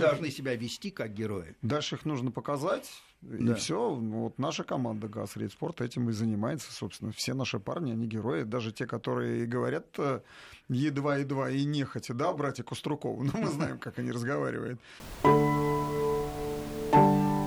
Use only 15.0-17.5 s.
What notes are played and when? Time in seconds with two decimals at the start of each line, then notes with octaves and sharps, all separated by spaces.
15.24 D3 A3 B5
16.93 D3 G3 A5